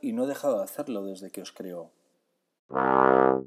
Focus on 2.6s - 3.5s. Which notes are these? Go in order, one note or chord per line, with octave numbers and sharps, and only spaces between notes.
C2